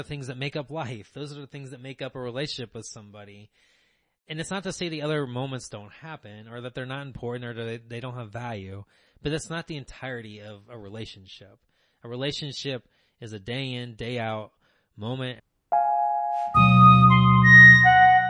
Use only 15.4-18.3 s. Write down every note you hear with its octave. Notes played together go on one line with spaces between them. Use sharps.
F5 G#5
D2 B2 F#3 D#6
C6
A#6
F#5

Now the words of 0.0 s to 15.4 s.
things that make up life. Those are the things that make up a relationship with somebody. And it's not to say the other moments don't happen or that they're not important or that they don't have value, but that's not the entirety of a relationship. A relationship is a day in, day out, moment